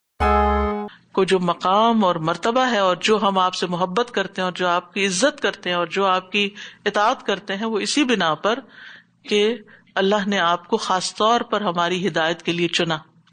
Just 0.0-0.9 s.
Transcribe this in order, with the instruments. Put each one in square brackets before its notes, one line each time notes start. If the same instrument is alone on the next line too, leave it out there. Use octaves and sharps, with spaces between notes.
[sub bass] C#2 [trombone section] G#3 [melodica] G#4 A4 C6 [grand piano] F#5 G#5 E6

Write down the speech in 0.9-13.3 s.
کو جو مقام اور مرتبہ ہے اور جو ہم آپ سے محبت کرتے ہیں اور جو آپ کی عزت کرتے ہیں اور جو آپ کی اطاعت کرتے ہیں، وہ اسی بنا پر کہ اللہ نے آپ کو خاص طور پر ہماری ہدایت کے لیے چنا